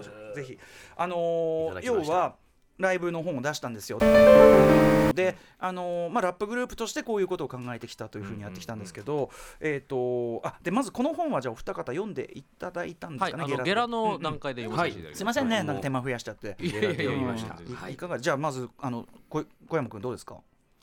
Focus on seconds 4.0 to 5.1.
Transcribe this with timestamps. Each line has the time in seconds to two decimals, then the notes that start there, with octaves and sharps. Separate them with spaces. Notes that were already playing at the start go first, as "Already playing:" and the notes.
4.01 A3 D5
4.15 A3 D5
4.27 C5
4.35 D3 A4
4.53 D#2 G4
4.69 D#4